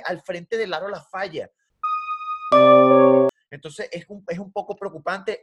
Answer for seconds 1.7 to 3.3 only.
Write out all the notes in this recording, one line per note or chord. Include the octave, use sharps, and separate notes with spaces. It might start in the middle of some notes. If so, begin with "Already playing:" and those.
D#6
C3 D5 D6
C#5